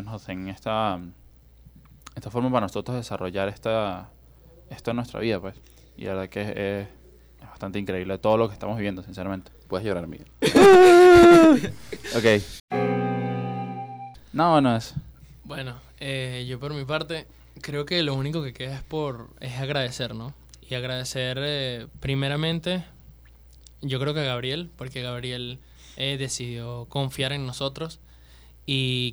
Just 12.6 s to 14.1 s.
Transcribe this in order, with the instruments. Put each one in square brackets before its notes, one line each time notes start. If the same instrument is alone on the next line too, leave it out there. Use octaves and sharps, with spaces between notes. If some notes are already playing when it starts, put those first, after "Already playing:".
[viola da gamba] B2 [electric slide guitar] F#3 B3 C4 [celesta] G#4 F#5 [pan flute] G5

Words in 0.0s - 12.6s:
nos den esta, esta forma para nosotros desarrollar esta, esto en nuestra vida, pues. Y la verdad que es, es- es bastante increíble todo lo que estamos viviendo, sinceramente. Puedes llorar, Miguel. Ok,